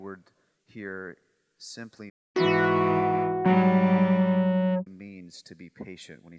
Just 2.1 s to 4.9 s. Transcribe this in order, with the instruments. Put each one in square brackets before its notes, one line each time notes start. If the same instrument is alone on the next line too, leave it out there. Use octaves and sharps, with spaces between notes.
[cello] G#2 E3 [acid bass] F#4
[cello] G#2 G3 [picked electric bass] F#3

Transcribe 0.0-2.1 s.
word here simply